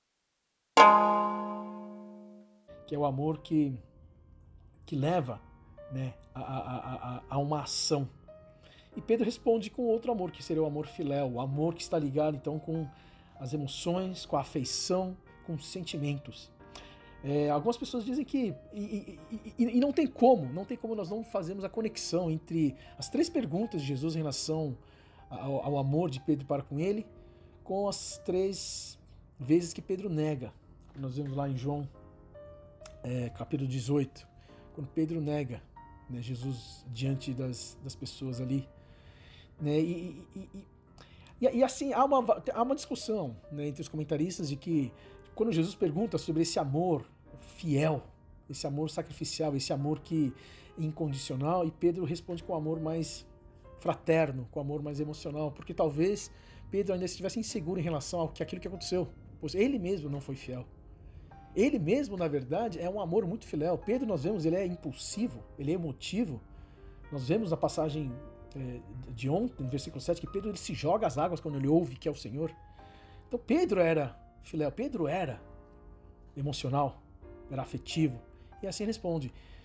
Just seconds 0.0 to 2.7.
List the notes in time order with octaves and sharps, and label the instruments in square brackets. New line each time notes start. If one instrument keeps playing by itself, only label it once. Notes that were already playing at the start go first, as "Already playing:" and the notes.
[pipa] F3 G#3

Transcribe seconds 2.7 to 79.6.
que é o amor que, que leva né, a, a, a, a uma ação. E Pedro responde com outro amor, que seria o amor filéu, o amor que está ligado então com as emoções, com a afeição, com os sentimentos. É, algumas pessoas dizem que. E, e, e, e, não tem como, não tem como nós não fazermos a conexão entre as três perguntas de Jesus em relação ao, ao amor de Pedro para com ele, com as três vezes que Pedro nega. Nós vemos lá em João, é, capítulo 18, quando Pedro nega né, Jesus diante das, das pessoas ali. Né, e, e, assim, há uma, há uma discussão né, entre os comentaristas de que quando Jesus pergunta sobre esse amor fiel, esse amor sacrificial, esse amor que é incondicional, e Pedro responde com amor mais fraterno, com amor mais emocional, porque talvez Pedro ainda estivesse inseguro em relação ao que aquilo que aconteceu, pois ele mesmo não foi fiel. Ele mesmo, na verdade, é um amor muito fiel. Pedro, nós vemos, ele é impulsivo, ele é emotivo. Nós vemos na passagem é, de ontem, no versículo 7, que Pedro ele se joga às águas quando ele ouve que é o Senhor. Então Pedro era filéu, Pedro era emocional, era afetivo. E assim responde.